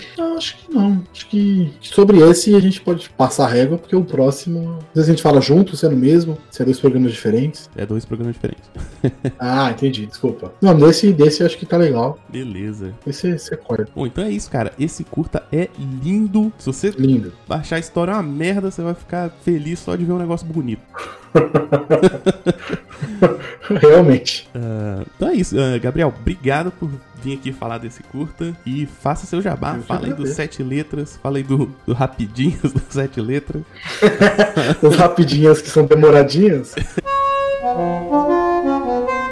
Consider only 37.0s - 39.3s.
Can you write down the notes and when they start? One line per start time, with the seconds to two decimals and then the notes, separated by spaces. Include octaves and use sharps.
37.06 C#5
37.63 B3
37.75 F3
38.11 D4
38.28 F4
38.64 C#4
38.84 B3
39.07 C5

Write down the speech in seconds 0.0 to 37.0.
eu acho que não. Acho que sobre esse a gente pode passar a régua, porque o próximo. Às vezes a gente fala junto, se é no mesmo, se é dois programas diferentes. É dois programas diferentes. Ah, entendi, desculpa. Não, desse, desse eu acho que tá legal. Beleza. Esse você corta. Bom, então é isso, cara. Esse é lindo. Se você Lindo. achar a história uma merda, você vai ficar feliz só de ver um negócio bonito. Realmente. Ah, então é isso. Ah, Gabriel, obrigado por vir aqui falar desse curta. E faça seu jabá. Eu Fala aí dos sete letras. Fala aí do, do rapidinhos dos sete letras. As rapidinhas que são demoradinhas.